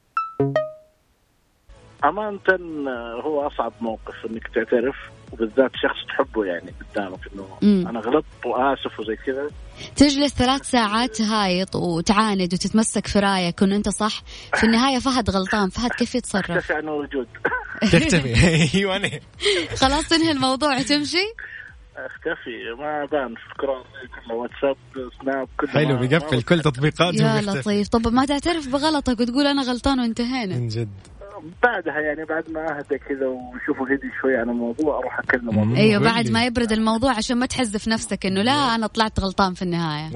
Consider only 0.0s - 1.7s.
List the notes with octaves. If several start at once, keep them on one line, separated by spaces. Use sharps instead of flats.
E6
C#3
D#5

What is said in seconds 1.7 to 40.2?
أمانة آه، هو أصعب موقف إنك تعترف وبالذات شخص تحبه يعني قدامك إنه مم. أنا غلطت وآسف وزي كذا. تجلس ثلاث ساعات تهايط وتعاند وتتمسك في رأيك إنه أنت صح. في النهاية فهد غلطان. فهد كيف يتصرف؟ اختفي عن الوجود تختفي أيوه أنا. خلاص تنهي الموضوع وتمشي؟ أختفي. ما بان. في الكرة كله واتساب سناب كله حلو بيقفل كل تطبيقاته. يا. لطيف. طب ما تعترف بغلطك وتقول أنا غلطان وانتهينا. من جد. بعدها يعني بعد ما أهدى كذا وشوفوا هدي شوي عن الموضوع أروح اكلمه مم. أيوه بعد. ما يبرد الموضوع عشان ما تحزف نفسك إنه لا أنا طلعت غلطان في النهاية.